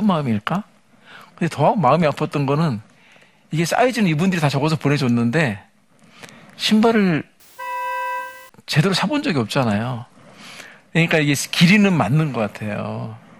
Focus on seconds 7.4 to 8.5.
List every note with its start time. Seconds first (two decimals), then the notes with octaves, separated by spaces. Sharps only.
7.59 C5 B5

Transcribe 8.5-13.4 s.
제대로 사본 적이 없잖아요. 그러니까 이게 길이는 맞는 것 같아요.